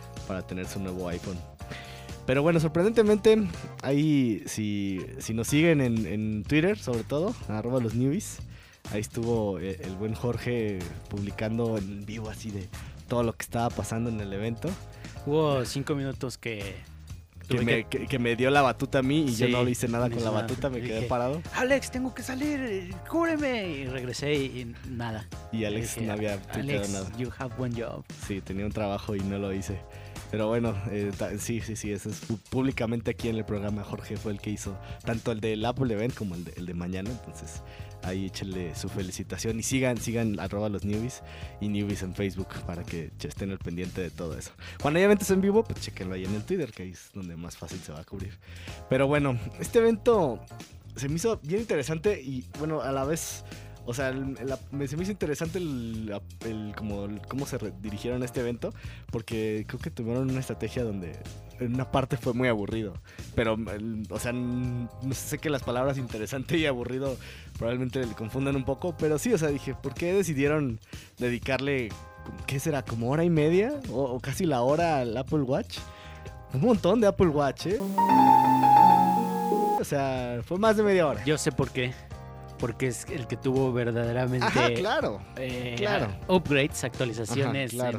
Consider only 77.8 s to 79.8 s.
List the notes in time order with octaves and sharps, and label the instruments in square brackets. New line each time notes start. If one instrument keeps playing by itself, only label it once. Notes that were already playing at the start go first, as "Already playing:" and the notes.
Already playing: [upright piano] G3
A#5
C3 A5
G#5
A5
C3 A5
G#5
F#3 A5
G#5
A#3
G#3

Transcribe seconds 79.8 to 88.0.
O sea, fue más de media hora. Yo sé por qué. Porque es el que tuvo verdaderamente Ajá, claro. eh, claro. upgrades, actualizaciones Ajá, claro.